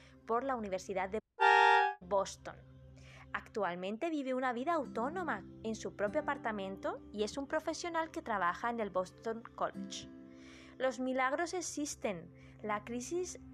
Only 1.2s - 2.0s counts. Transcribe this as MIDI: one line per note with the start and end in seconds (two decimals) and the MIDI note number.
1.41 1.88 67
1.41 1.77 70
1.41 1.88 78
1.41 1.88 80
1.41 1.77 81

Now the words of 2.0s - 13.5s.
Boston Actualmente vive una vida autónoma en su propio apartamento y es un profesional que trabaja en el Boston College. Los milagros existen, la crisis